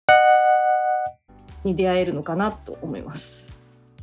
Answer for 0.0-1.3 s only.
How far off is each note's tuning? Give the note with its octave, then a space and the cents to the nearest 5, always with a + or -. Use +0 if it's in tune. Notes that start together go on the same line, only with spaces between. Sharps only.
D#5 -30 F#5 +0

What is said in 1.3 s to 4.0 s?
に出会えるのかなと思います。